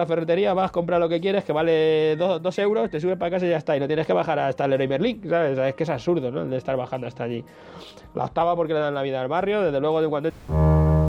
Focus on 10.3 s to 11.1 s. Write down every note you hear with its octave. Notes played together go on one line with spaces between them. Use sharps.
D#2